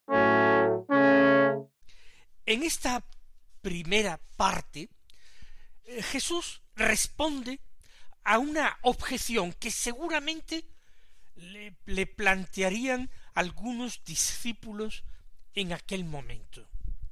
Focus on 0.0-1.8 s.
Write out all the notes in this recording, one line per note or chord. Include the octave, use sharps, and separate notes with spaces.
A2 F#3 A3 C#4
C#3 A3 C#4